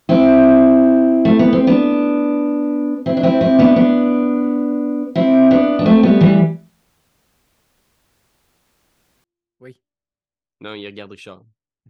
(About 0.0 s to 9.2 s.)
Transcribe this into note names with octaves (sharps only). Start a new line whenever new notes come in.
C4 E4
A3
B3
C4
B3 D4
C4 E4
D4
C4 E4
C4 E4
B3 D4
B3 D4
C4 E4
B3 D4
D4
A3 C4
G3 B3
E3 G3